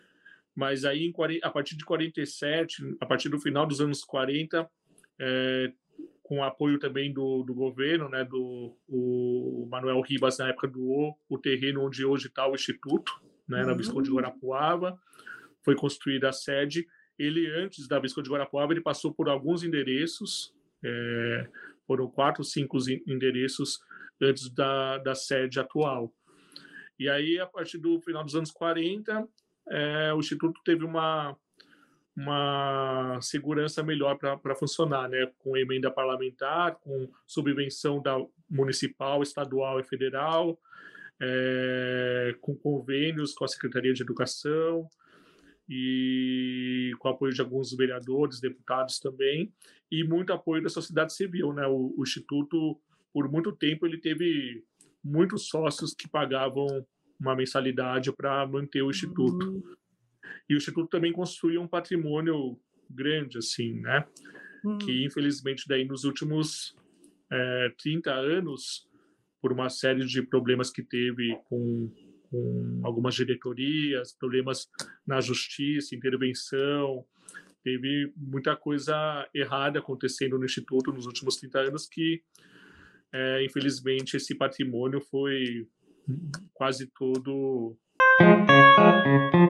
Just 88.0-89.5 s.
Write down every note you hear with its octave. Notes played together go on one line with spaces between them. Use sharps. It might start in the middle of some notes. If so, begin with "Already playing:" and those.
Already playing: C5
F3 G#3
C#3 C#5
F3 G#3
C#3
F3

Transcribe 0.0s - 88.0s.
mas aí em, a partir de 47, a partir do final dos anos 40, é, com apoio também do, do governo, né, do o Manuel Ribas, na época doou o terreno onde hoje está o Instituto, né, na Visconde de uhum. Guarapuava, foi construída a sede. Ele, antes da Visconde de Guarapuava, ele passou por alguns endereços, é, foram quatro, cinco endereços antes da, da sede atual. E aí, a partir do final dos anos 40, é, o Instituto teve uma uma segurança melhor para funcionar, né? com emenda parlamentar, com subvenção da municipal, estadual e federal, é, com convênios com a Secretaria de Educação e com apoio de alguns vereadores, deputados também, e muito apoio da sociedade civil. Né? O, o Instituto, por muito tempo, ele teve muitos sócios que pagavam uma mensalidade para manter o Instituto. Uhum. E o Instituto também construiu um patrimônio grande, assim, né? Hum. Que, infelizmente, daí nos últimos é, 30 anos, por uma série de problemas que teve com, com algumas diretorias, problemas na justiça, intervenção, teve muita coisa errada acontecendo no Instituto nos últimos 30 anos que, é, infelizmente, esse patrimônio foi quase todo